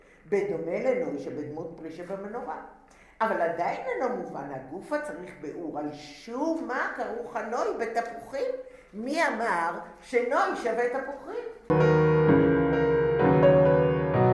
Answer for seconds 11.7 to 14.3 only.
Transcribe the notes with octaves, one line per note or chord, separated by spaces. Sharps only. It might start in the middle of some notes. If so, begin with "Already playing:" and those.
Already playing: D#2 D#3 F#3 B4
A#4
C#2 C#3 E3
A#4
D#2 C#3 F#3 B4
C#5
B4
B2 F#3